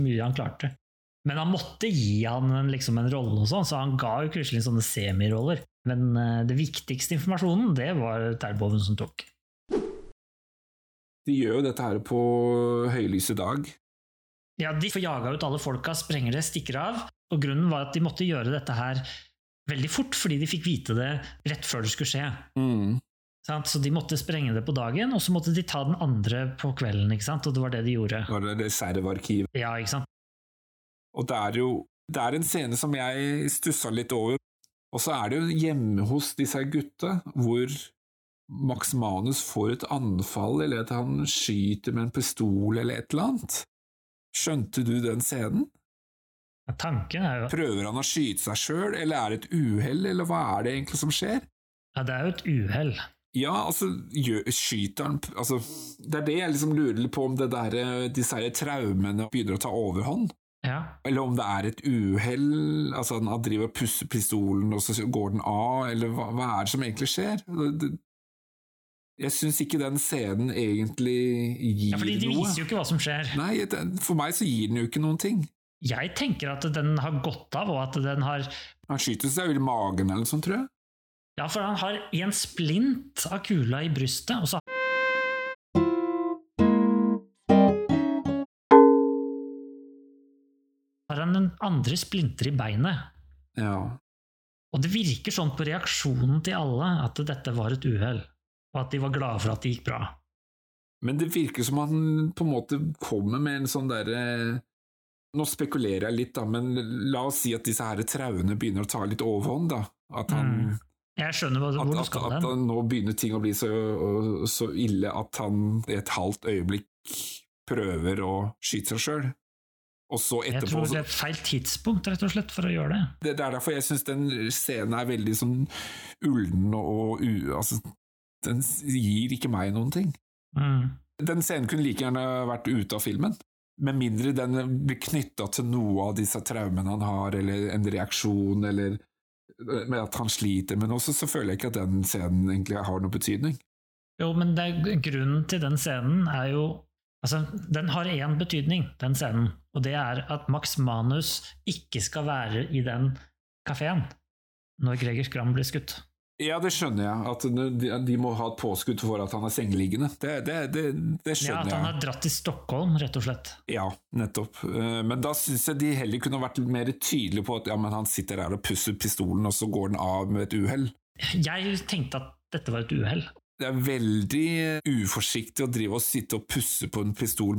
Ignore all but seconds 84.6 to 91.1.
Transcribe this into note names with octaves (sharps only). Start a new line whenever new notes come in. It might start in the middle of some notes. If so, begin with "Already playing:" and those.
C5
E4 F4 C5
G#3 A#3 E4
G3 C4 A#4 D5 D#5
G#4
C#4 D#4 E5
C#4 C#5
C#4 G#4 A#4 A5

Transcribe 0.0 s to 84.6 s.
mye han klarte. Men han måtte gi han en, liksom en rolle, og sånn, så han ga jo Quisling sånne semiroller. Men uh, det viktigste informasjonen, det var Terboven som tok. De gjør jo dette her på høylyse dag. Ja, De får jaga ut alle folka, sprenger det, stikker av. Og Grunnen var at de måtte gjøre dette her veldig fort, fordi de fikk vite det rett før det skulle skje. Mm. Sant? Så de måtte sprenge det på dagen, og så måtte de ta den andre på kvelden. Og det var det de gjorde. Var det reservearkivet. Ja, ikke sant? Og det er jo det er en scene som jeg stussa litt over. Og så er det jo hjemme hos disse gutta, hvor Max Manus får et anfall, eller at han skyter med en pistol eller et eller annet. Skjønte du den scenen? Tanken er jo Prøver han å skyte seg sjøl, eller er det et uhell, eller hva er det egentlig som skjer? Ja, det er jo et uhell. Ja, altså, skyter han altså, Det er det jeg liksom lurer litt på, om det der, disse her traumene begynner å ta overhånd. Ja. Eller om det er et uhell, altså han driver og pusser pistolen, og så går den av, eller hva, hva er det som egentlig skjer? Det, jeg syns ikke den scenen egentlig gir ja, fordi de noe. viser jo ikke hva som skjer. Nei, for meg så gir den jo ikke noen ting. Jeg tenker at den har gått av, og at den har Han skyter seg vel i magen eller noe sånt, tror jeg. Ja, for han har en splint av kula i brystet, og så